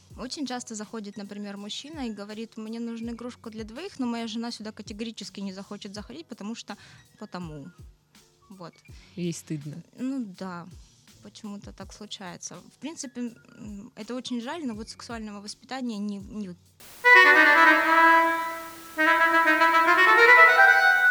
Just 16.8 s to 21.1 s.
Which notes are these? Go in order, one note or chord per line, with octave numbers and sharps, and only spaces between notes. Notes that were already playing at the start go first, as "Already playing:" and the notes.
B4
F#4
D4
D#4
D4
E4
D#4
E4
D#4
E4
E4
E4
D#4
E4
E4
F4
F#4
A4
A#4
B4
E5
F#5
G5
F#5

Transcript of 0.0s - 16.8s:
Очень часто заходит, например, мужчина и говорит, мне нужна игрушка для двоих, но моя жена сюда категорически не захочет заходить, потому что потому. Вот. Ей стыдно. Ну да, почему-то так случается. В принципе, это очень жаль, но вот сексуального воспитания не, не,